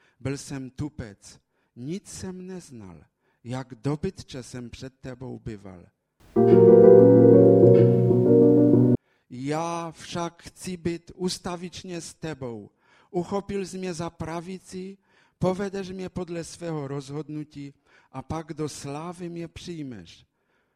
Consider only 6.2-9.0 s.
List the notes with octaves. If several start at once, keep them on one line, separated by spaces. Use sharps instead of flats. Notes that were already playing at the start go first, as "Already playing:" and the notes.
A#2 G4
F#3 A#4
A#2 G4 B4
A#2 G4 B4
C#4 G4
A#2 A#4
F#3 C#5
G4 B4
F#3
B2 A#4 C#5
B2
B2
B2
D4 A#4
D4
D4
B2